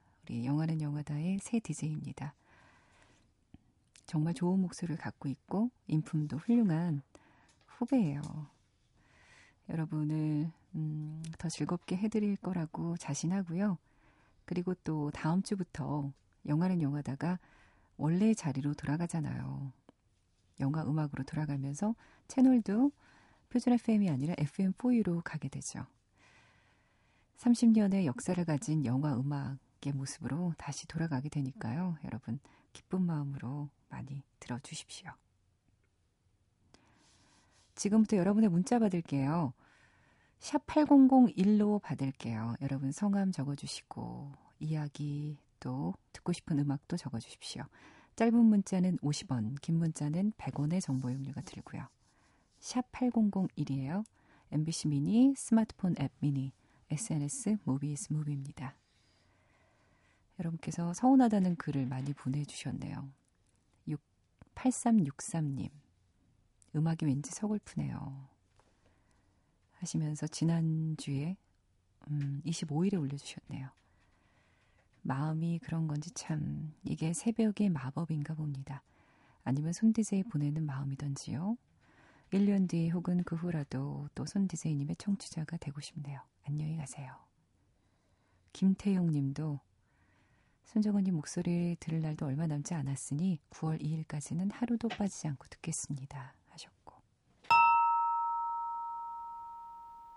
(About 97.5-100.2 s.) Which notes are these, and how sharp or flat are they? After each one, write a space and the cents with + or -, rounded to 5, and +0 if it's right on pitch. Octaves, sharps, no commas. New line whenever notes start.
A#5 +0 E6 -15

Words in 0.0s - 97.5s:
우리 영화는 영화다의 새 DJ입니다. 정말 좋은 목소리를 갖고 있고 인품도 훌륭한 후배예요. 여러분을 음, 더 즐겁게 해드릴 거라고 자신하고요. 그리고 또 다음 주부터 영화는 영화다가 원래 자리로 돌아가잖아요. 영화 음악으로 돌아가면서 채널도 표준 FM이 아니라 FM4U로 가게 되죠. 30년의 역사를 가진 영화 음악의 모습으로 다시 돌아가게 되니까요. 여러분, 기쁜 마음으로 많이 들어주십시오. 지금부터 여러분의 문자 받을게요. 샵 8001로 받을게요. 여러분 성함 적어주시고, 이야기 또 듣고 싶은 음악도 적어주십시오. 짧은 문자는 50원, 긴 문자는 100원의 정보 용료가 들고요. 샵 8001이에요. MBC 미니, 스마트폰 앱 미니, SNS 모비스 무비입니다. 여러분께서 서운하다는 글을 많이 보내주셨네요. 6, 8363님. 음악이 왠지 서글프네요. 하시면서 지난주에 음, 25일에 올려주셨네요. 마음이 그런 건지 참 이게 새벽의 마법인가 봅니다. 아니면 손디제이 보내는 마음이던지요. 1년 뒤 혹은 그 후라도 또 손디제이님의 청취자가 되고 싶네요. 안녕히 가세요. 김태용 님도 손정은님 목소리 들을 날도 얼마 남지 않았으니 9월 2일까지는 하루도 빠지지 않고 듣겠습니다.